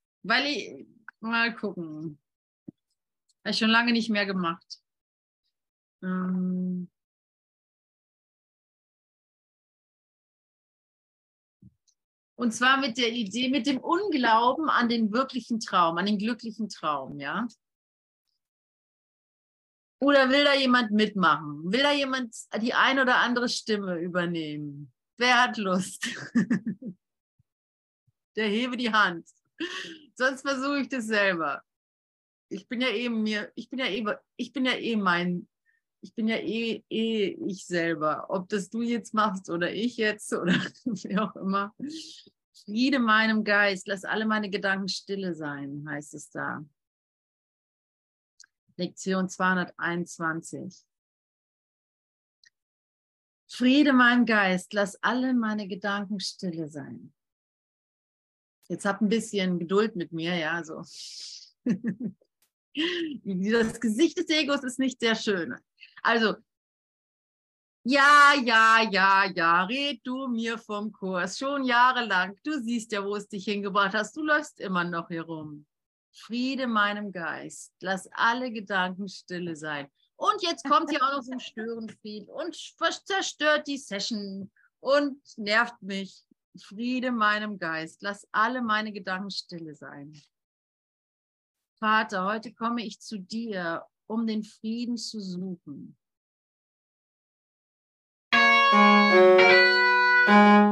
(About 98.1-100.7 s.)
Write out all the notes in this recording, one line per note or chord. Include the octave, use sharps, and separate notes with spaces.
A#3 C#5
G#3
F#3
A#4
B4
G#3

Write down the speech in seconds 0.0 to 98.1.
Weil ich, mal gucken. Habe ich schon lange nicht mehr gemacht. Ähm Und zwar mit der Idee, mit dem Unglauben an den wirklichen Traum, an den glücklichen Traum, ja. Oder will da jemand mitmachen? Will da jemand die ein oder andere Stimme übernehmen? Wer hat Lust? Der hebe die Hand. Sonst versuche ich das selber. Ich bin ja eben mir, ich bin ja eh, ich bin ja eh mein, ich bin ja eh, eh ich selber. Ob das du jetzt machst oder ich jetzt oder wie auch immer. Friede meinem Geist, lass alle meine Gedanken stille sein, heißt es da. Lektion 221. Friede meinem Geist, lass alle meine Gedanken stille sein. Jetzt habt ein bisschen Geduld mit mir, ja, so. Das Gesicht des Egos ist nicht sehr schön. Also, ja, ja, ja, ja, red du mir vom Kurs schon jahrelang. Du siehst ja, wo es dich hingebracht hast. Du läufst immer noch hier rum. Friede meinem Geist. Lass alle Gedanken stille sein. Und jetzt kommt hier auch noch so ein Störenfried und zerstört die Session und nervt mich. Friede meinem Geist. Lass alle meine Gedanken stille sein. Vater, heute komme ich zu dir, um den Frieden zu suchen.